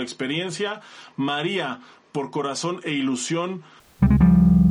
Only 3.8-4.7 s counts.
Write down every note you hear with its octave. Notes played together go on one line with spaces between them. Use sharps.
C#2 C3 G3
G#3
F3 G3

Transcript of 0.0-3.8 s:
experiencia, María por corazón e ilusión,